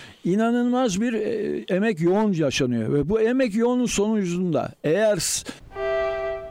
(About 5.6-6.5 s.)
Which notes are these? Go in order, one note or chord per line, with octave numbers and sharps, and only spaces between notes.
G4 E5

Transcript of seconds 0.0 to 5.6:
inanılmaz bir emek yoğun yaşanıyor ve bu emek emek yoğunun sonucunda eğer